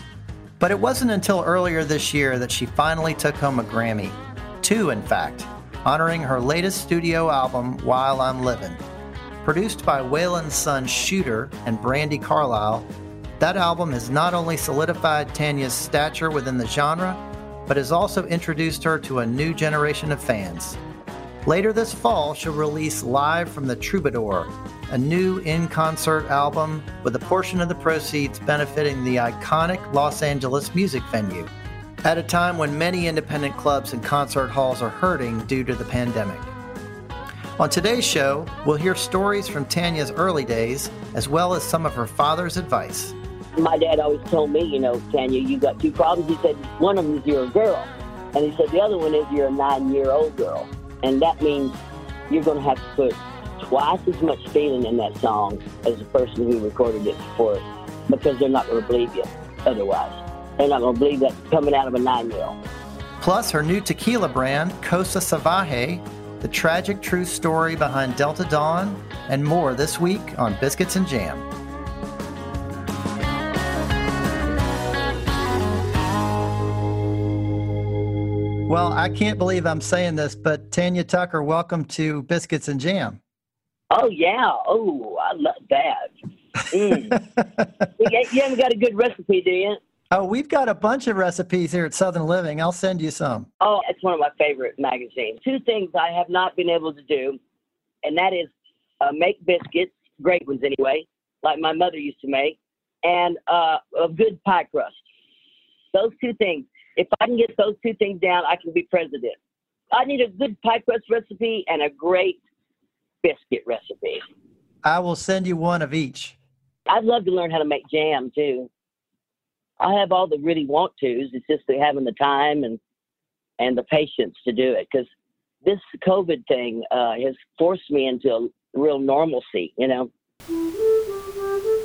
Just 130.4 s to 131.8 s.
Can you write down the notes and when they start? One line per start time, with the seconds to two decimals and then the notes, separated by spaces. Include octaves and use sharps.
130.48 E4
130.73 G4
130.77 A4
131.06 G4
131.35 G4
131.64 A4